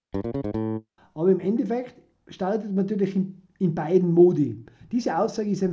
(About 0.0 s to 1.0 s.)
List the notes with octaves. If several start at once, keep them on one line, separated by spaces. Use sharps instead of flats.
G2
A#2
C#3
G#2
A2